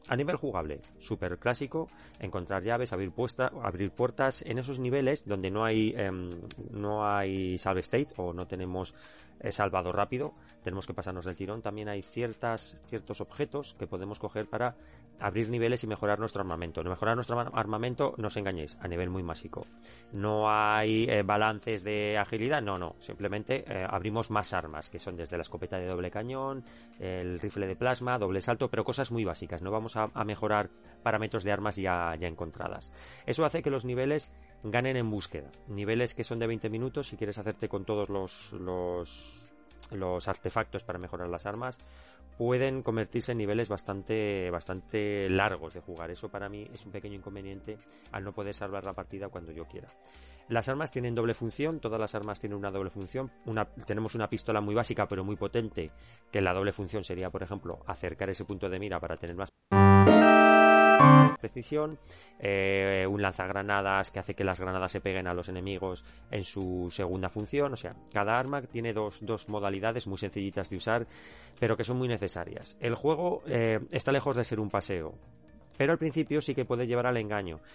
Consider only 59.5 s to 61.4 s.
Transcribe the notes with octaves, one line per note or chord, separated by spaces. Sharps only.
G2
A3 D#4 F5
G4 E5
D3 C4 C#6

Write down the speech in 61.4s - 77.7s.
precisión. Eh, un lanzagranadas que hace que las granadas se peguen a los enemigos en su segunda función. O sea, cada arma tiene dos, dos modalidades muy sencillitas de usar, pero que son muy necesarias. El juego eh, está lejos de ser un paseo pero al principio sí que puede llevar al engaño.